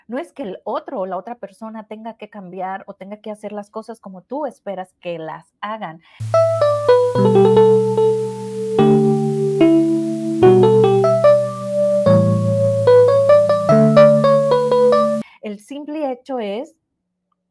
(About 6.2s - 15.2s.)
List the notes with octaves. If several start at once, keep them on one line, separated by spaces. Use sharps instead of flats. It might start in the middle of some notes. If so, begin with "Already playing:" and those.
Already playing: A2
E5
D5
B4
B2 G3 B4
A4
G4
A4
A4
A4
D3 A3 G4
E4
B2 G3 F#4
A4
G4
E5
D5
A2 E3 G3 C#5
B4
C#5
D5
D5
D3 A3 E5
D5
C#5
B4
B4
D5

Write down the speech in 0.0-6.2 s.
No es que el otro o la otra persona tenga que cambiar o tenga que hacer las cosas como tú esperas que las hagan.